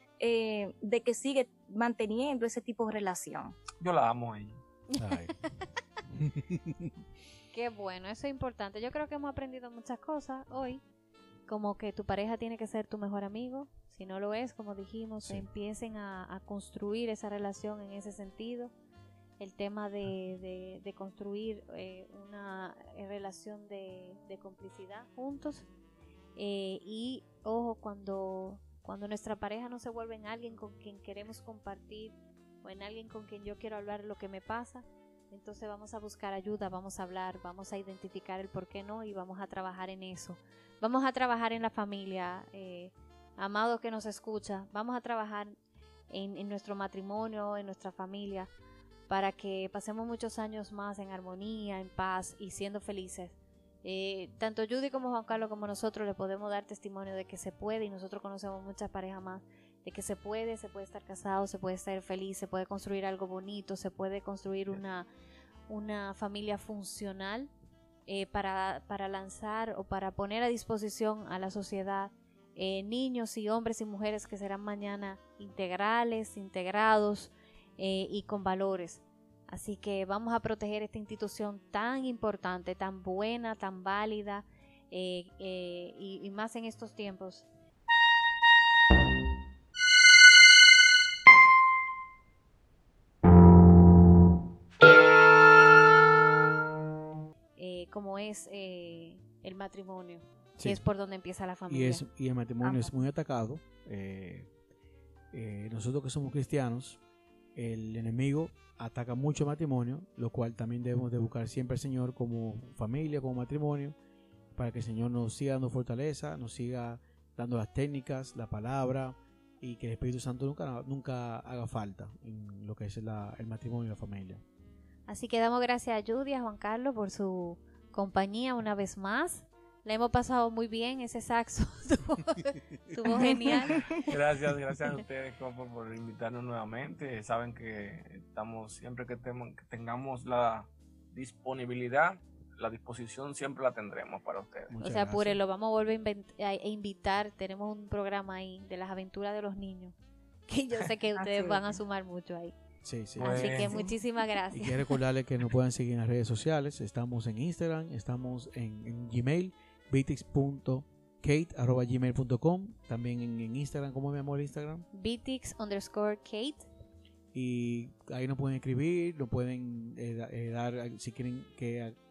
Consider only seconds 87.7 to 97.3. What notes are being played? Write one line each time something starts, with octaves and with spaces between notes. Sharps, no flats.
A#5
A#5
C2
F#6 C7
C6
D#1 F2
D#3 A4 B4 F6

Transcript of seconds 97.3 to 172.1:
eh, como es eh, el matrimonio, Sí. que es por donde empieza la y, familia. es, y el matrimonio es muy atacado. eh, eh, nosotros que somos cristianos, el enemigo ataca mucho el matrimonio, lo cual también debemos de buscar siempre al Señor como familia, como matrimonio, para que el Señor nos siga dando fortaleza, nos siga dando las técnicas, la palabra y que el Espíritu Santo nunca, nunca haga falta en lo que es la- el matrimonio y la familia. Así que damos gracias a Judy, a Juan Carlos por su compañía una vez más. La hemos pasado muy bien, ese saxo estuvo, genial. Gracias, gracias a ustedes, compa, por invitarnos nuevamente. Saben que estamos, siempre que, tengamos la disponibilidad, la disposición siempre la tendremos para ustedes. O Muchas sea, gracias. apúrelo, vamos a volver a, invitar. Tenemos un programa ahí de las aventuras de los niños, que yo sé que ustedes Así van a sumar mucho ahí. Sí, sí. Bueno. Así que muchísimas Y gracias. quiero recordarles que nos pueden seguir en las redes sociales. Estamos en Instagram, estamos en, en Gmail, bitix.kate.gmail.com. También en, en Instagram, ¿cómo me llamo el Instagram? Bitix underscore Kate. Y ahí nos pueden escribir, nos pueden eh, eh, dar, si quieren que